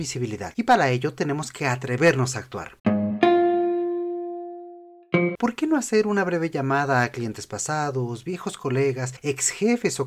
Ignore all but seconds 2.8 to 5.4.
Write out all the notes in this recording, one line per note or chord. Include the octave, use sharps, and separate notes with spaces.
G#2
F4
F3